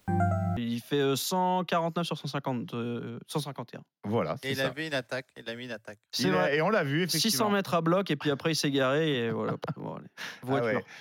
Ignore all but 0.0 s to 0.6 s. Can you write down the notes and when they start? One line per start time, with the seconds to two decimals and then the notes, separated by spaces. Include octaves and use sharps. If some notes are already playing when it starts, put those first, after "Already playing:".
0.08 G2 F3 G5
0.20 F5
0.31 E5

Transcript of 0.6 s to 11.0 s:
Il fait euh, 149 sur 150, euh, 151. Voilà, Et il ça. avait une attaque. Il a mis une attaque. C'est Il a- vrai. Et on l'a vu, effectivement. 600 mètres à bloc et puis après il s'est garé et voilà. Bon, allez. Ah ouais,